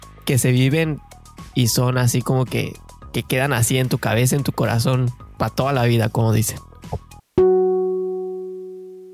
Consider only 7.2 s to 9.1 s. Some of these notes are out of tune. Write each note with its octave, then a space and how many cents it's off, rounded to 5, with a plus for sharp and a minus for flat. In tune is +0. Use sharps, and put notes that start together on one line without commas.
F#4 +5